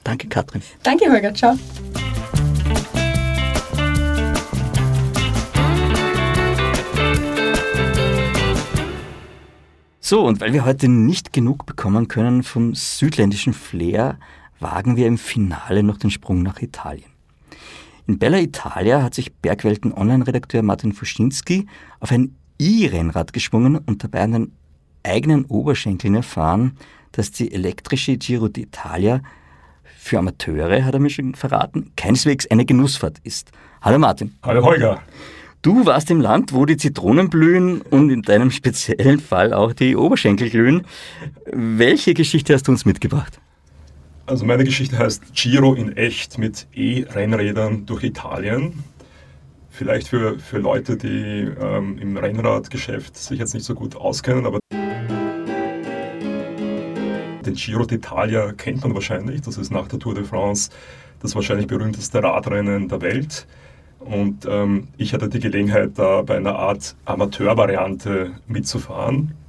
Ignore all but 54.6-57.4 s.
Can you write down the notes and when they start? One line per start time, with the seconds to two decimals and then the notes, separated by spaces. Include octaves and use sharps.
54.71 G#3 E4 G4
54.90 A#2
55.08 G#3 E4 G4
55.27 E3
55.46 A#3 C#4 E4 G4
55.65 E3
55.83 A#3 C#4 E4 G4
56.02 E3
56.21 G#3 C#4
56.39 E3
56.58 G#3 C#4
56.77 E3
56.95 G#3 C4 G4 A#4
57.14 E3